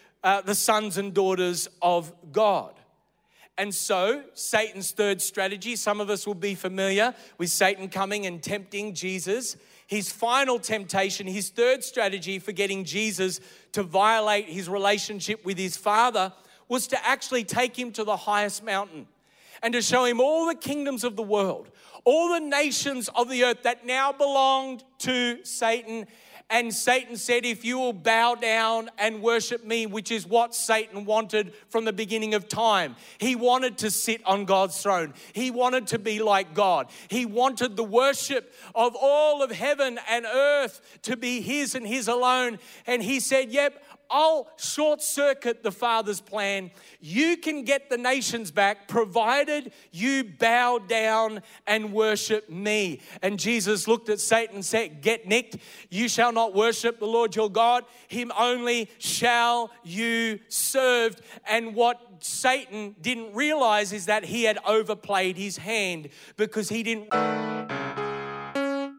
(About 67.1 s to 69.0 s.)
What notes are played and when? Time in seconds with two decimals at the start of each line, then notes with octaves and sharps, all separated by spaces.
67.11 D#3 A3 B4 D5 F#5 E6
67.69 C2 C#3
67.96 C#2 G#4
68.55 C#4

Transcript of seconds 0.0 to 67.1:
uh, the sons and daughters of God. And so, Satan's third strategy, some of us will be familiar with Satan coming and tempting Jesus. His final temptation, his third strategy for getting Jesus to violate his relationship with his Father was to actually take him to the highest mountain and to show him all the kingdoms of the world, all the nations of the earth that now belonged to Satan. And Satan said, If you will bow down and worship me, which is what Satan wanted from the beginning of time, he wanted to sit on God's throne. He wanted to be like God. He wanted the worship of all of heaven and earth to be his and his alone. And he said, Yep, I'll short circuit the Father's plan. You can get the nations back provided you bow down and worship me. And Jesus looked at Satan and said, Get nicked. You shall not worship the Lord your God, him only shall you serve. And what Satan didn't realize is that he had overplayed his hand because he didn't